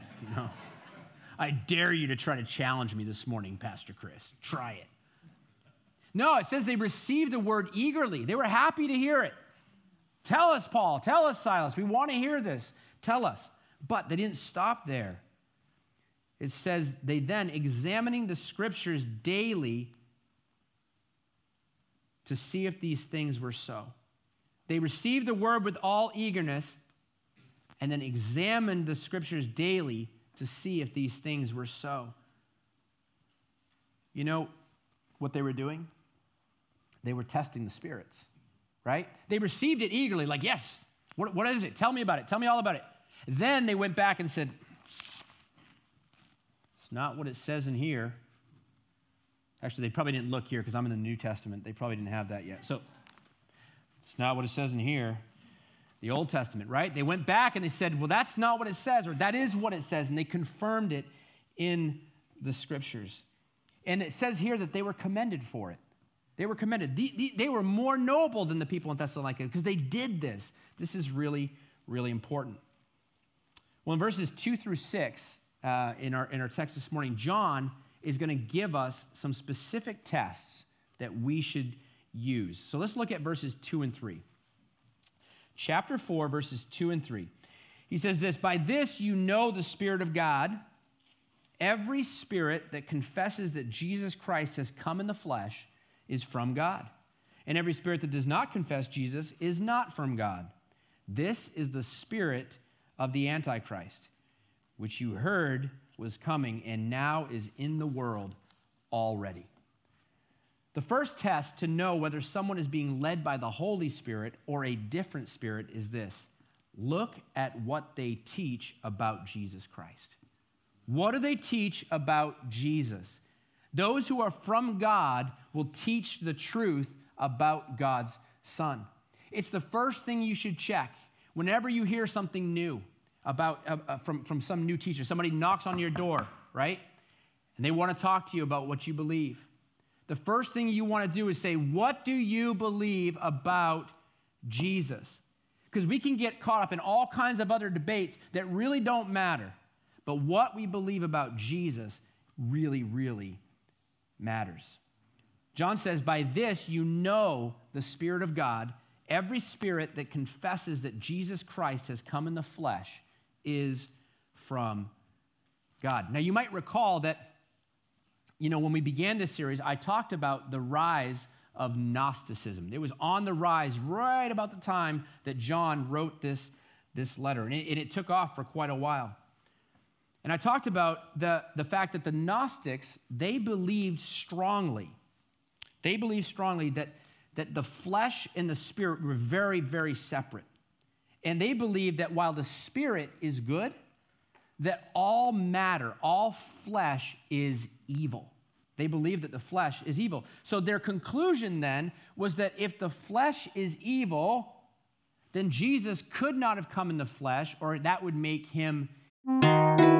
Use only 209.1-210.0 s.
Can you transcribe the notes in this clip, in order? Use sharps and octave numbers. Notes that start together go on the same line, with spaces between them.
C4
D#3 D#4 F#4 C6
E4 F#4 B4